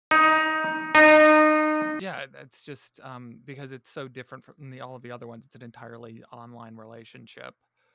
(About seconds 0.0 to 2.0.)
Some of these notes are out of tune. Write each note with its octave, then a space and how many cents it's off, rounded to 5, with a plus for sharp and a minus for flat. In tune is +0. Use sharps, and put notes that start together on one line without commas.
D#4 +10
D#4 -25